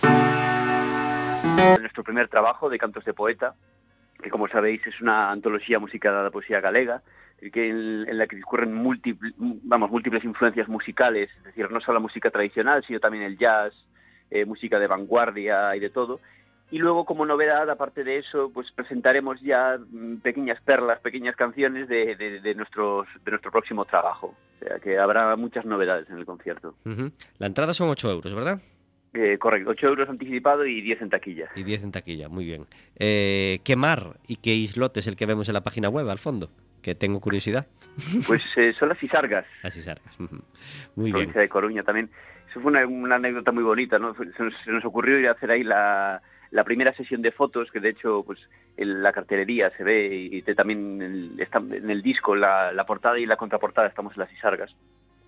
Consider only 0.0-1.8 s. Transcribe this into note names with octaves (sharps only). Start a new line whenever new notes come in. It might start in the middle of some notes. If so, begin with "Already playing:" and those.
B2 D3
E3
F#3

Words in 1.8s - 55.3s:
de nuestro primer trabajo de Cantos de Poeta, que como sabéis es una antología musicada de poesía galega, en la que discurren múltiples, vamos, múltiples influencias musicales, es decir, no solo la música tradicional, sino también el jazz, eh, música de vanguardia y de todo. Y luego, como novedad, aparte de eso, pues presentaremos ya mm, pequeñas perlas, pequeñas canciones de, de- de nuestros, de nuestro próximo trabajo. O sea, que habrá muchas novedades en el concierto. La entrada son 8 euros, ¿verdad? Eh, correcto, 8 euros anticipado y 10 en taquilla. Y 10 en taquilla, muy bien. Eh, ¿Qué mar y qué islote es el que vemos en la página web al fondo? Que tengo curiosidad. Pues eh, son las Isargas, Así sargas. Ujú. Muy bien. provincia de Coruña también. Eso fue una, una anécdota muy bonita, ¿no? Se nos, se nos ocurrió ir a hacer ahí la, la primera sesión de fotos, que de hecho, pues en la cartelería se ve y también en el, está en el disco, la, portada y la contraportada estamos en las Isargas.